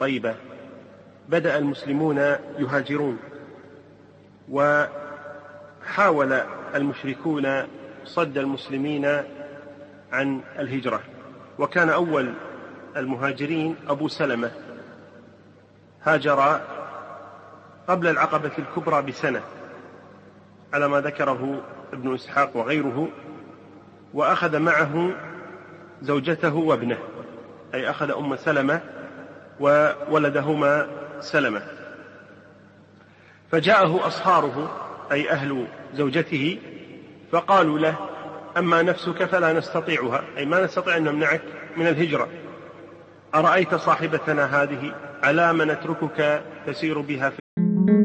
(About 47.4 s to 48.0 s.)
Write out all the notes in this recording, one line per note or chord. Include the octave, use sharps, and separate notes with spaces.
F3 G#3
F#3
G#3 A3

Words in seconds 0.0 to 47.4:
طيبة بدأ المسلمون يهاجرون وحاول المشركون صد المسلمين عن الهجرة. وكان أول المهاجرين أبو سلمة. هاجر قبل العقبة الكبرى بسنة. على ما ذكره ابن إسحاق وغيره وأخذ معه زوجته وابنه أي أخذ أم سلمة وولدهما سلمة. فجاءه أصهاره أي أهل زوجته فقالوا له أما نفسك فلا نستطيعها أي ما نستطيع أن نمنعك من الهجرة. أرأيت صاحبتنا هذه على ما نتركك تسير بها في